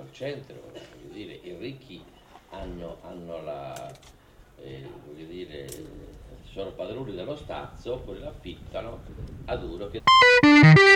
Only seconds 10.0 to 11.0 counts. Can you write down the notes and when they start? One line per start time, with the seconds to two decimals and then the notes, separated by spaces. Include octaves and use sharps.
10.08 C6
10.22 B4
10.43 D4
10.63 D#3
10.76 G4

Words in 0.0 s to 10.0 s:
al centro, voglio dire, i ricchi hanno, hanno la, eh, voglio dire, sono padroni dello stazzo, poi l'affittano a duro che